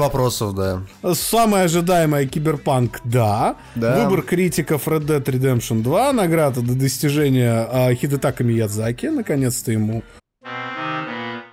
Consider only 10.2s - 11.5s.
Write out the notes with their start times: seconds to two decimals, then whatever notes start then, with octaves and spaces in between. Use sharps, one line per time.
10.44 B2 C4
10.74 C3 D#3
11.05 A#2 B3